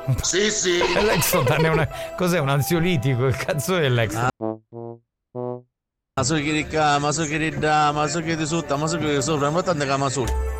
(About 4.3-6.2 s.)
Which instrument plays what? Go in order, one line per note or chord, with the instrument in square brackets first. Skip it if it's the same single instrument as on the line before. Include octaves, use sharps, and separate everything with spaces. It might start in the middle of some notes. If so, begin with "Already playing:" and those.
[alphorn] A2
A#2
B2